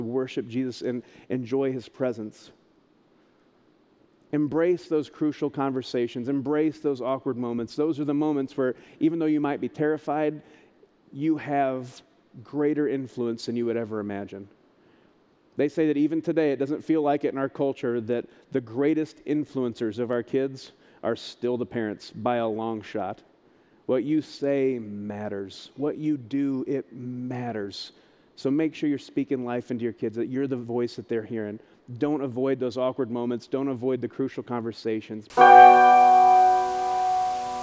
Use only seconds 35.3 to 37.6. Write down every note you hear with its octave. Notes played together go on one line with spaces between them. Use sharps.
B3 F#4 D5 G5